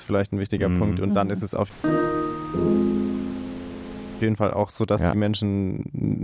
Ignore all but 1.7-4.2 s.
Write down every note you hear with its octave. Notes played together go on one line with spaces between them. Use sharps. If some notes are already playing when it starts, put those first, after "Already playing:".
D#3 A#3 D#4 F4
F2 F3 G#3